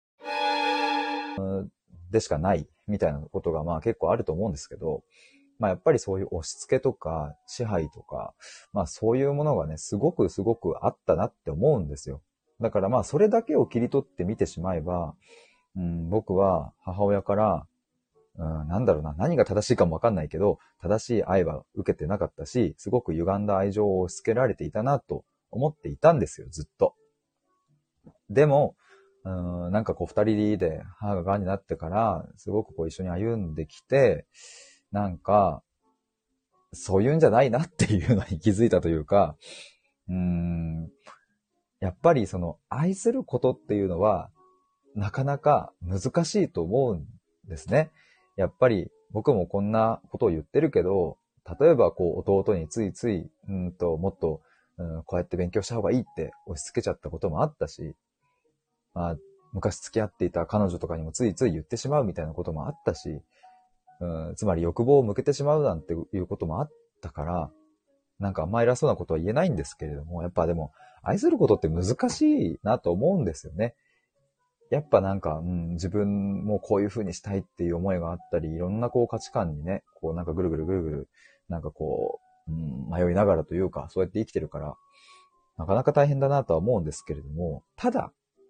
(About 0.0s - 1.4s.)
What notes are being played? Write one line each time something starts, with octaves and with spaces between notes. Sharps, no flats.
D4 A#4 B4 G#5 A5